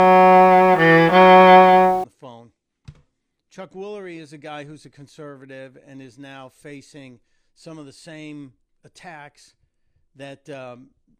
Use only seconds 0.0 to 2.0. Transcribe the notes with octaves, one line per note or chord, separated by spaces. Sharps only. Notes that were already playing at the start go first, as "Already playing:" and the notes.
Already playing: F#3
E3
F#3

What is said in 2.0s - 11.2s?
the phone. Chuck Woolery is a guy who's a conservative and is now facing some of the same attacks that um,